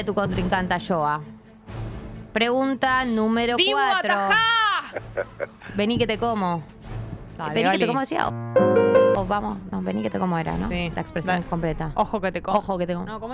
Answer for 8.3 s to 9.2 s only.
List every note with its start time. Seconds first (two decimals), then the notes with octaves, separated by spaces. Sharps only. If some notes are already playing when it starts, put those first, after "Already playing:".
Already playing: A#2
8.56 G#2 F#3 C4 C5
8.76 A#4
8.95 C5